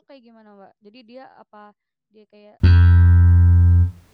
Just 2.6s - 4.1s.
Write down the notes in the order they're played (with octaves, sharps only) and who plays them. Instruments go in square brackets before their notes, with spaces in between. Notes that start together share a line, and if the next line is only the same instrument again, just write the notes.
[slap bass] F2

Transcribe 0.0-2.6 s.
kayak gimana Mbak? Jadi dia apa dia kayak